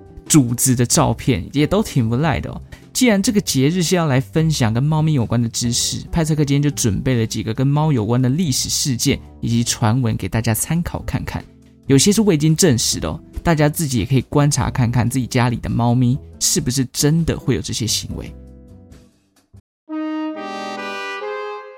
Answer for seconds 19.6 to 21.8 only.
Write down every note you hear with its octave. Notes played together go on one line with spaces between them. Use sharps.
D#4
B2 G#3 D4 D#4 G4
G4 B4
G#4 C5